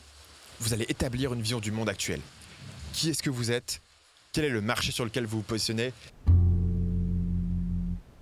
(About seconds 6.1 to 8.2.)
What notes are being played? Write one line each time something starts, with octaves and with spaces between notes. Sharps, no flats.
E1 F2